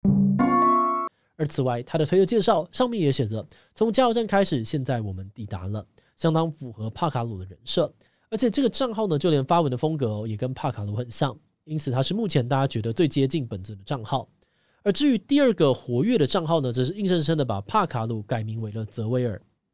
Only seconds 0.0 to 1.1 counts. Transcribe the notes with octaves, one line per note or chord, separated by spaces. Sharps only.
C#3 G3
B3 C#4 F4 C#6
E5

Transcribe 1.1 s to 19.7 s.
而此外，他的推特介绍上面也写着：从加油站开始，现在我们抵达了，相当符合帕卡鲁的人设。而且这个账号呢，就连发文的风格哦，也跟帕卡鲁很像，因此它是目前大家觉得最接近本尊的账号。而至于第二个活跃的账号呢，则是硬生生的把帕卡鲁改名为了泽威尔。